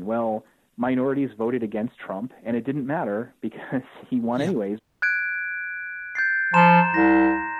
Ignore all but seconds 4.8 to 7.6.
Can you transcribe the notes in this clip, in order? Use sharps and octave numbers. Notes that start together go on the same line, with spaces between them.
F#6 G#6 D7
G6 A6 C7
F3 A#5 C6 E7
C2 C6 A#6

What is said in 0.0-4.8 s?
Well, minorities voted against Trump, and it didn't matter because he won yeah. anyways.